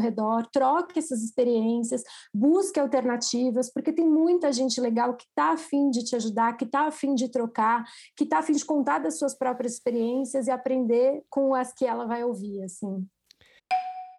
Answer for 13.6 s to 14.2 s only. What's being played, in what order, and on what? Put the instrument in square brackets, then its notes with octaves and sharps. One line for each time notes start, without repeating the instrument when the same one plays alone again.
[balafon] F#5